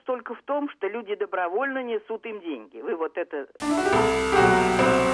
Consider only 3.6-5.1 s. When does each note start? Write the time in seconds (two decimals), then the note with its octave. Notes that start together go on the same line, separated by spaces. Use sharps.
3.62 D4
3.70 E4
3.77 F#4
3.86 G4
3.93 C2 A4
4.32 G4
4.36 B2 F#3 F#4
4.79 C2 C4